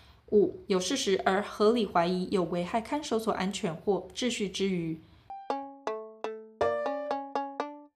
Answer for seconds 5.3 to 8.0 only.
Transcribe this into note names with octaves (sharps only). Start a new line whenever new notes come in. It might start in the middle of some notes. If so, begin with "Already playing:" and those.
Already playing: G5
C#4
A3
A3
A#3 D5
C#4
C#4
C#4
D4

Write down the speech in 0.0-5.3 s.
五、有事实而合理怀疑有危害看守所安全或秩序之虞。